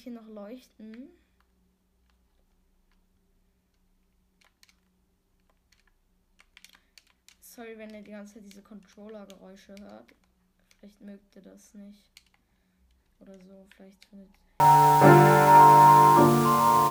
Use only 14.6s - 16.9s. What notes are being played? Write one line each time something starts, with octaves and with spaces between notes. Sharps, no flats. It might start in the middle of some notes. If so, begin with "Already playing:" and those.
Already playing: D3 G5 A#5
D3 G3 D4 F4
A#5
C6
A#5
C6
D3 A#3 D4 F4 D6
D6
C6
A#5
C6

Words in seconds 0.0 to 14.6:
hier noch leuchten. Sorry, wenn ihr die ganze Zeit diese Controller-Geräusche hört. Vielleicht mögt ihr das nicht. Oder so. Vielleicht findet